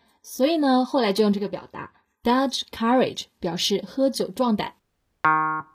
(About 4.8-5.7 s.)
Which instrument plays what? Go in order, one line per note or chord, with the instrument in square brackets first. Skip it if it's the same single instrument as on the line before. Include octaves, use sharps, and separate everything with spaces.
[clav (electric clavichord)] D#3